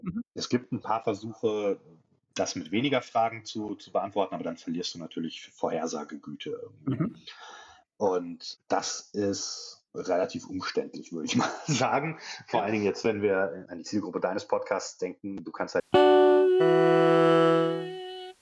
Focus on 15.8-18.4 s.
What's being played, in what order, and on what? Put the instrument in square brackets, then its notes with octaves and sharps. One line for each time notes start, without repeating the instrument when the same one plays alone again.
[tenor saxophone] D4 [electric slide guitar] F#4
[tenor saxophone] E3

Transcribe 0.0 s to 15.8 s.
Mhm. Es gibt ein paar Versuche, das mit weniger Fragen zu, zu beantworten, aber dann verlierst du natürlich Vorhersagegüte. Mhm. Und das ist relativ umständlich, würde ich mal sagen. Vor allen Dingen jetzt, wenn wir an die Zielgruppe deines Podcasts denken, du kannst ja